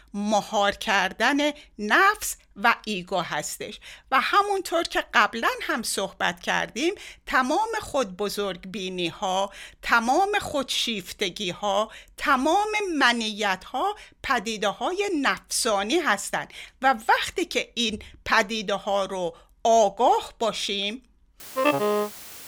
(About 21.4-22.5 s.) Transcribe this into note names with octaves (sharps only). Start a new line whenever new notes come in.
C4
D4
C#3
G#3